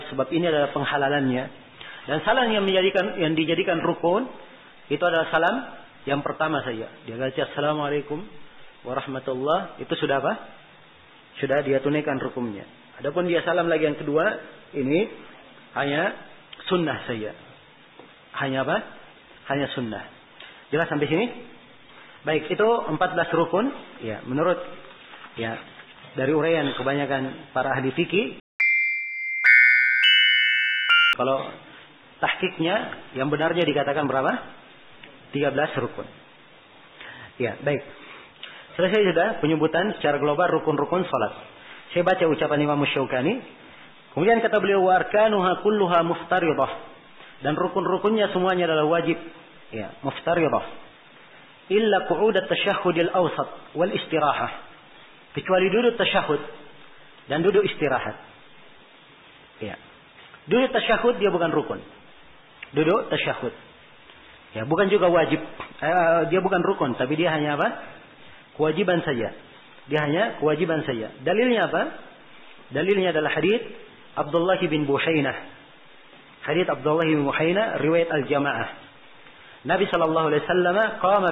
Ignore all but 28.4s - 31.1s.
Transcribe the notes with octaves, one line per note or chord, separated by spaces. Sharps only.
C7 D7
F#6 G6 A6 A#6 C7 C#7
E7 F#7
F6 D7 F7